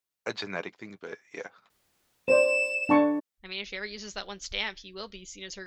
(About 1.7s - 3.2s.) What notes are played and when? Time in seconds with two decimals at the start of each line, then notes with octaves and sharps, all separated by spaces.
2.28 C5 D5 E7
2.89 D4 A5 C#6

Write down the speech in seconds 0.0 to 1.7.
a genetic thing, but yeah.